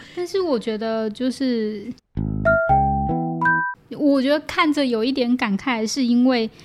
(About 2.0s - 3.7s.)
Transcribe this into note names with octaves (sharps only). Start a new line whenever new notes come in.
G#1
E5 F6
C#2 G#3 G5
E3 B3
B5 G6